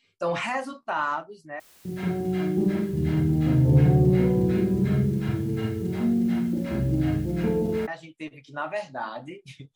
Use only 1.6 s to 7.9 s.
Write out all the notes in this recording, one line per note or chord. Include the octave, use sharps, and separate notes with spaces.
F#3
F#3
F#3
D#3
G3
G3
D#2
D#2
D#3
C3
D2
F#3
F#3
B3
A2
G3
C#2
C#2
E3
A2
A3
A2
F#3
A#3
F3
F3
C#4
C2
D#3
G#2
F3
A3
A3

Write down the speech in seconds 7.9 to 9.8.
A gente teve que, na verdade,